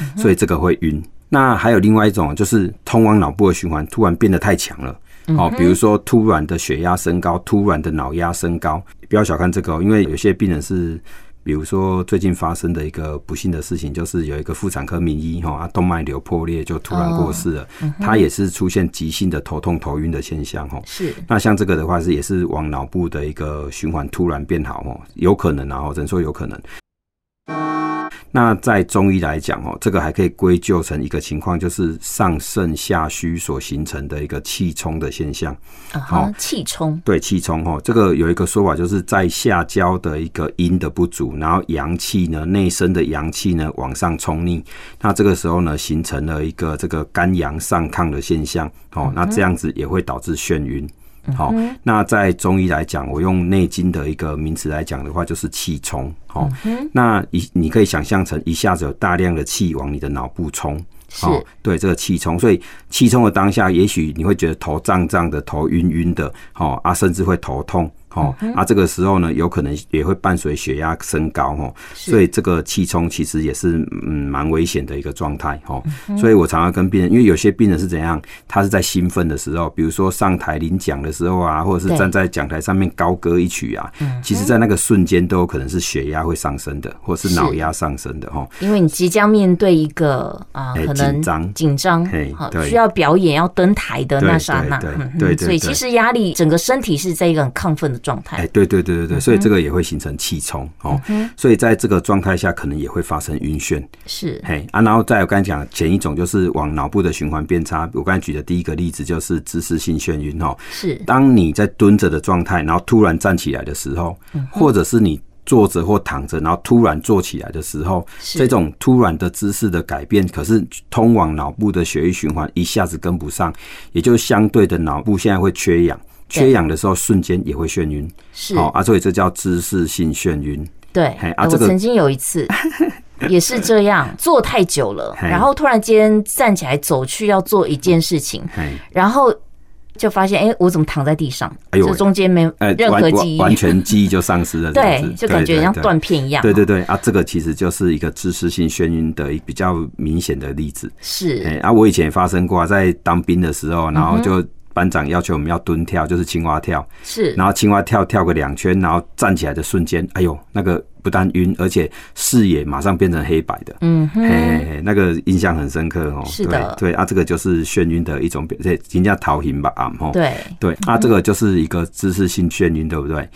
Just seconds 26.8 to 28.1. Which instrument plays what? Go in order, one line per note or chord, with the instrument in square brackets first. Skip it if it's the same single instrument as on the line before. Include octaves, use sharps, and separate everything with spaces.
[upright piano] D#3 [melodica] A3 F#4 G5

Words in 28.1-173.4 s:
那在中医来讲哦，这个还可以归咎成一个情况，就是上肾下虚所形成的一个气冲的现象。好，气冲。对，气冲哈，这个有一个说法，就是在下焦的一个阴的不足，然后阳气呢内。身的阳气呢往上冲逆，那这个时候呢形成了一个这个肝阳上亢的现象，哦，那这样子也会导致眩晕，好，那在中医来讲，我用《内经》的一个名词来讲的话，就是气冲，好，那一你可以想象成一下子有大量的气往你的脑部冲，是，对这个气冲，所以气冲的当下，也许你会觉得头胀胀的，头晕晕的，哦啊，甚至会头痛。哦，啊，这个时候呢，有可能也会伴随血压升高，哦，所以这个气冲其实也是嗯蛮危险的一个状态，哦，所以我常常跟病人，因为有些病人是怎样，他是在兴奋的时候，比如说上台领奖的时候啊，或者是站在讲台上面高歌一曲啊，其实在那个瞬间都有可能是血压会上升的，或是脑压上升的，哦，因为你即将面对一个啊，可能紧张紧张，好需要表演要登台的那刹那，对对，所以其实压力整个身体是在一个很亢奋的状态，哎，对对对对对，所以这个也会形成气冲哦，所以在这个状态下，可能也会发生晕眩，是，嘿啊，然后再我刚才讲前一种就是往脑部的循环变差，我刚才举的第一个例子就是姿势性眩晕哦，是，当你在蹲着的状态，然后突然站起来的时候，或者是你坐着或躺着，然后突然坐起来的时候，这种突然的姿势的改变，可是通往脑部的血液循环一下子跟不上，也就是相对的脑部现在会缺氧。缺氧的时候，瞬间也会眩晕，是哦啊，所以这叫姿势性眩晕。对，啊，这个、我曾经有一次也是这样，坐太久了，然后突然间站起来走去要做一件事情，然后就发现，哎、欸，我怎么躺在地上？哎呦，这中间没有任何记忆，完全记忆就丧失了，对，就感觉像断片一样。对对对啊，这个其实就是一个姿势性眩晕的一比较明显的例子。是，哎啊，我以前也发生过，在当兵的时候，然后就。班长要求我们要蹲跳，就是青蛙跳。是，然后青蛙跳跳个两圈，然后站起来的瞬间，哎呦，那个不但晕，而且视野马上变成黑白的。嗯哼，嘿，那个印象很深刻哦。是的，对，对啊，这个就是眩晕的一种表现，人家头晕吧啊，吼。对对，啊，这个就是一个姿势性眩晕，对不对？